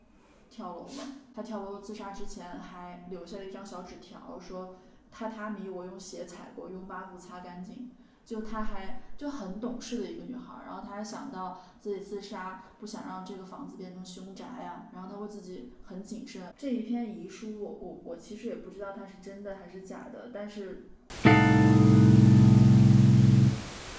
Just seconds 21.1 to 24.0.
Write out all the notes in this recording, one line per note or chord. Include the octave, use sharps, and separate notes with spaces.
C2 A2 D#4 A4 F5 F#5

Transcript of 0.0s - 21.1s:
跳楼了。她跳楼自杀之前还留下了一张小纸条，说榻榻米我用鞋踩过，用抹布擦干净。就她还就很懂事的一个女孩，然后她还想到自己自杀，不想让这个房子变成凶宅呀，然后她会自己很谨慎。这一篇遗书，我我我其实也不知道它是真的还是假的，但是